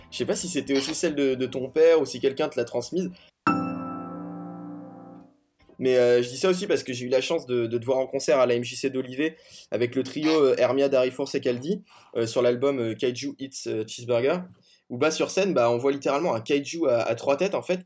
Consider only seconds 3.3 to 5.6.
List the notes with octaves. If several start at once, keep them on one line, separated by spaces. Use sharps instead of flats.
A#1 G2 C4 E6